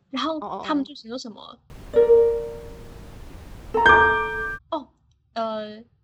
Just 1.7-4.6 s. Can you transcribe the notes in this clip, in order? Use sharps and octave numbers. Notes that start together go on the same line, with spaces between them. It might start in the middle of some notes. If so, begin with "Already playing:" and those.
A#4 D5
A4 A#5
D6 G6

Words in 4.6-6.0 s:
哦，呃，